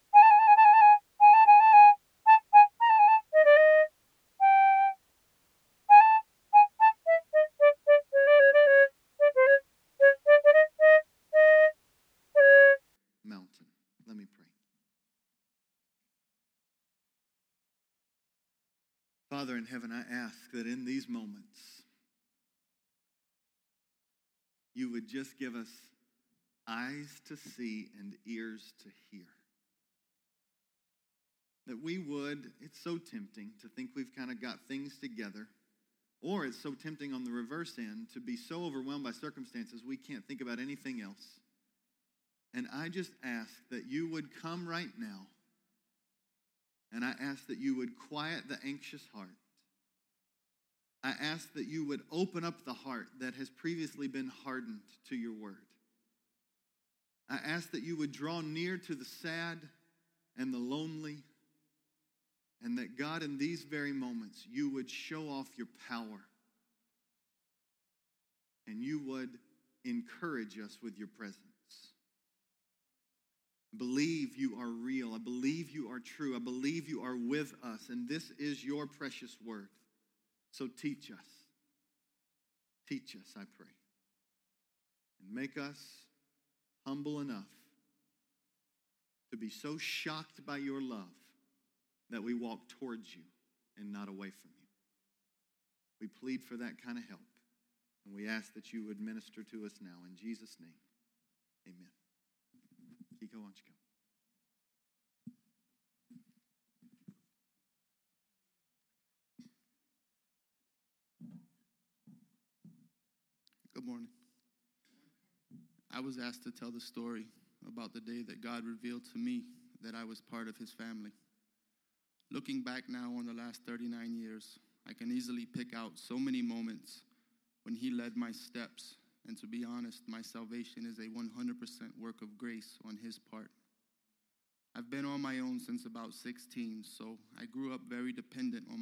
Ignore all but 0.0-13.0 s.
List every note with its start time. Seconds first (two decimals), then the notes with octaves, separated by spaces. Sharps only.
0.13 G#5
0.22 A5
0.30 G#5
0.38 A5
0.47 G#5
0.56 A5
0.64 G#5
0.73 A5
0.81 G#5
1.20 G#5
1.33 A5
1.46 G#5
1.60 A5
1.72 G#5
2.26 A5
2.53 G#5
2.80 A#5
2.89 A5
2.98 G#5
3.07 A5
3.33 D#5
3.44 D5
3.56 D#5
4.40 G5
5.89 G#5
6.00 A5
6.53 G#5
6.80 A5
7.06 E5
7.33 D#5
7.60 D5
7.87 D5
8.13 C#5
8.26 D5
8.39 C#5
8.53 D5
8.66 C#5
9.19 D5
9.35 C5
9.46 C#5
10.00 C#5
10.26 D5
10.44 D5
10.53 D#5
10.79 D#5
11.33 D#5
12.35 D5
12.39 C#5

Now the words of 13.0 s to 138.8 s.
mountain. Let me pray. Father in heaven, I ask that in these moments, you would just give us eyes to see and ears to hear. That we would, it's so tempting to think we've kind of got things together, or it's so tempting on the reverse end to be so overwhelmed by circumstances we can't think about anything else. And I just ask that you would come right now. And I ask that you would quiet the anxious heart. I ask that you would open up the heart that has previously been hardened to your word. I ask that you would draw near to the sad and the lonely, and that God, in these very moments, you would show off your power and you would encourage us with your presence. I believe you are real. I believe you are true. I believe you are with us. And this is your precious word. So teach us. Teach us, I pray. And make us humble enough to be so shocked by your love that we walk towards you and not away from you. We plead for that kind of help. And we ask that you would minister to us now. In Jesus' name, amen. You come? Good morning. I was asked to tell the story about the day that God revealed to me that I was part of his family. Looking back now on the last 39 years, I can easily pick out so many moments when he led my steps and to be honest, my salvation is a 100% work of grace on His part. I've been on my own since about 16, so I grew up very dependent on